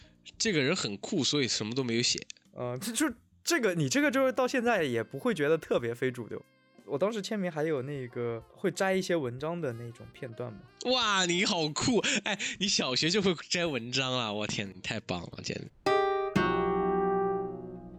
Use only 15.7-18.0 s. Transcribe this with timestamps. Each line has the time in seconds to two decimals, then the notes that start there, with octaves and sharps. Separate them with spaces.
15.86 G4 G#4 D#5
16.36 B1 F3 F#3 G4 G6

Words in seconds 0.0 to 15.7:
这个人很酷，所以什么都没有写。”。呃，这就这个你这个就是到现在也不会觉得特别非主流。我当时签名还有那个会摘一些文章的那种片段嘛。哇，你好酷！哎，你小学就会摘文章了，我天，你太棒了，简直！